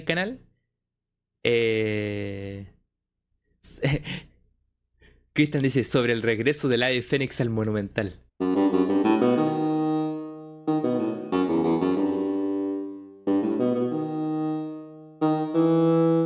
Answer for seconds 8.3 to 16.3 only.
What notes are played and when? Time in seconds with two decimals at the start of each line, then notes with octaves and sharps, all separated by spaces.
8.40 F#2
8.55 G2
8.72 F#2
8.89 G2
9.04 A2
9.21 B2
9.37 D#3
10.67 D#3
10.83 B2
10.99 A2
11.32 F#2
11.48 E2
11.64 E2
11.81 F#2
11.96 G2
13.27 G2
13.43 A2
13.59 B2
13.75 B2
13.91 D#3
15.21 D#3
15.54 E3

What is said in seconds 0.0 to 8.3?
canal. Eh, Cristian dice sobre el regreso del ave Fénix al Monumental.